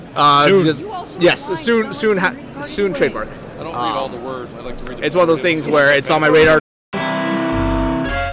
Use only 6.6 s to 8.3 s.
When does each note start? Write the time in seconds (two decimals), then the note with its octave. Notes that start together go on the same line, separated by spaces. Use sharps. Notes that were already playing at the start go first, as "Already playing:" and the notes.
6.94 C3 E3 G3 E4
7.52 G1
8.05 F1 C#5 F5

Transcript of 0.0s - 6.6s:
Uh, Soon. just- yes, soon, soon, ha- soon trademark. I don't read all the words. I like to read the It's one of those things where it's on my radar